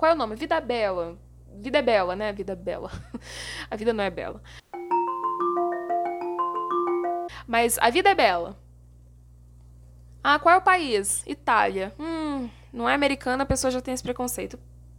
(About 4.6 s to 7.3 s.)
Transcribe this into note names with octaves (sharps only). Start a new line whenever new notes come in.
F4 G5
F4 A#5
C5 C6
A4 C6
F4 D6
F4 F5
C5 E5
A4 F5
F4 G5
F4 A5
C5 C6
A4 C6
F4 D6
F4 G5
C5 F5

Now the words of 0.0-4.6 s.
Qual é o nome? Vida Bela. Vida é bela, né? Vida é bela. a vida não é bela.